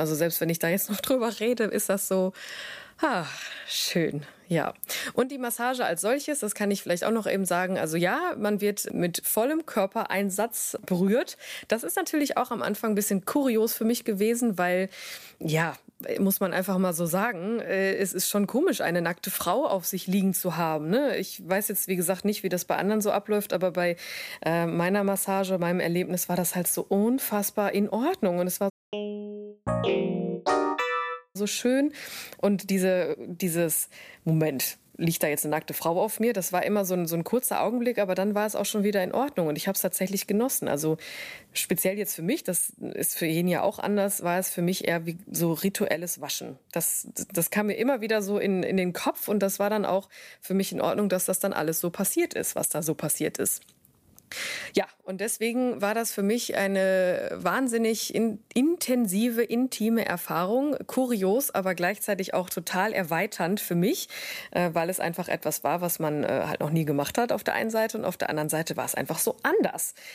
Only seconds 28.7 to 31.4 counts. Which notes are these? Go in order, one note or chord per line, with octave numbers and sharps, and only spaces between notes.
G#3
A#1 C#5 D#5
F3 G3 A#3
D4 F#4 G4 A#4 D5 D#5
B4 B5 D6 E6 A6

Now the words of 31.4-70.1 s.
so schön. Und diese, dieses Moment, liegt da jetzt eine nackte Frau auf mir? Das war immer so ein, so ein kurzer Augenblick, aber dann war es auch schon wieder in Ordnung und ich habe es tatsächlich genossen. Also speziell jetzt für mich, das ist für jeden ja auch anders, war es für mich eher wie so rituelles Waschen. Das, das kam mir immer wieder so in, in den Kopf und das war dann auch für mich in Ordnung, dass das dann alles so passiert ist, was da so passiert ist. Ja, und deswegen war das für mich eine wahnsinnig in, intensive, intime Erfahrung. Kurios, aber gleichzeitig auch total erweiternd für mich, äh, weil es einfach etwas war, was man äh, halt noch nie gemacht hat auf der einen Seite und auf der anderen Seite war es einfach so anders.